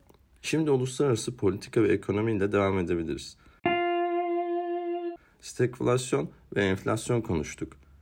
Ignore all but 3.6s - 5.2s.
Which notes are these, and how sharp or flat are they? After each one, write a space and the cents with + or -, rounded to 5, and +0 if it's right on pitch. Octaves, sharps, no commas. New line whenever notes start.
F4 -5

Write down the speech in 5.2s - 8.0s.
Stagflasyon ve enflasyon konuştuk.